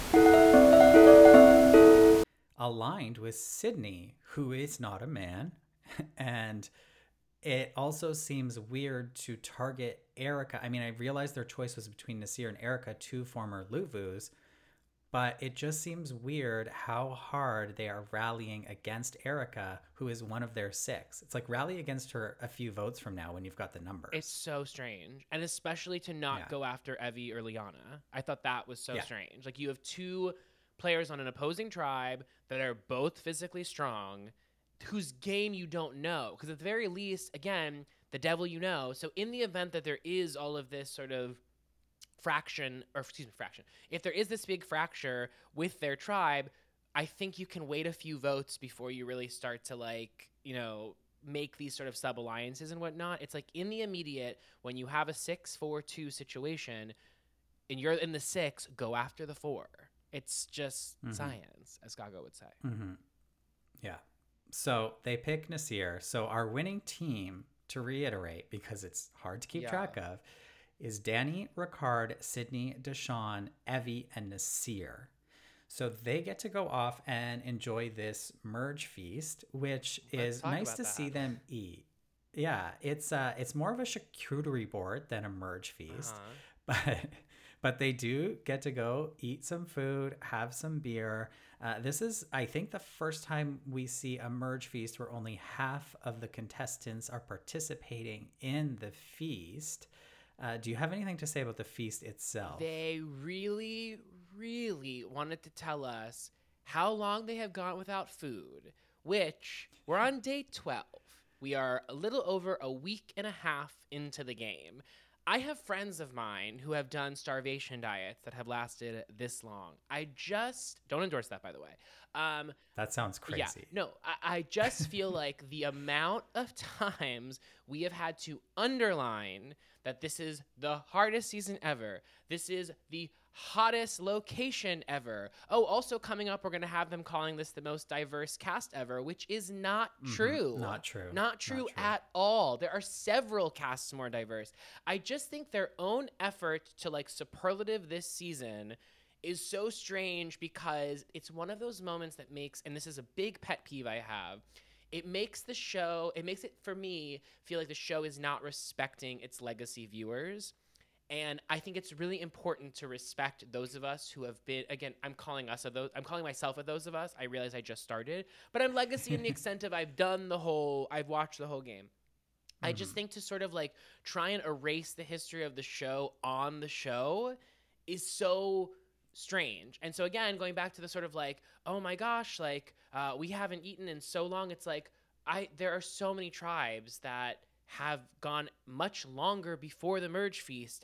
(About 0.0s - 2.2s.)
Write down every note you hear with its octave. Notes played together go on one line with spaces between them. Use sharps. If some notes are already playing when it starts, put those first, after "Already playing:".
E4 A4 F#5
F#5
E5
C4 D5
E5
F#5
E4 A4
D5
F#5
C4 E5
E4 A4